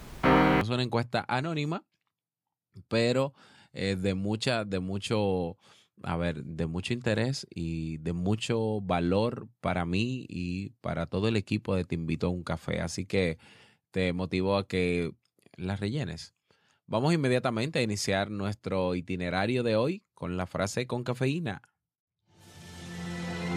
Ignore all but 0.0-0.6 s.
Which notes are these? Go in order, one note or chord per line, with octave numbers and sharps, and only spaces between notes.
C2 C3 D#3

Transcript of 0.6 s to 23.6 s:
Es una encuesta anónima, pero eh, de mucha, de mucho a ver, de mucho interés y de mucho valor para mí y para todo el equipo de Te invito a un café. Así que te motivo a que las rellenes. Vamos inmediatamente a iniciar nuestro itinerario de hoy con la frase con cafeína.